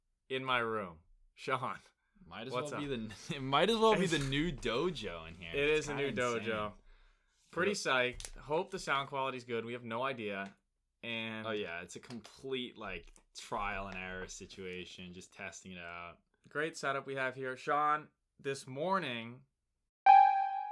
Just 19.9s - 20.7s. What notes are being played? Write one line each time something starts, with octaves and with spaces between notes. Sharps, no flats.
G5 G#5